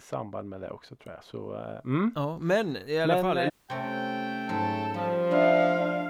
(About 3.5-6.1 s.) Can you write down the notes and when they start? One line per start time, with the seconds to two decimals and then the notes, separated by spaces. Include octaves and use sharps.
3.70 C3 A3 C#4 G5
4.49 G#2 F#3 A4
4.94 F3 G3
5.31 A3 D4 E4 F5
5.79 D4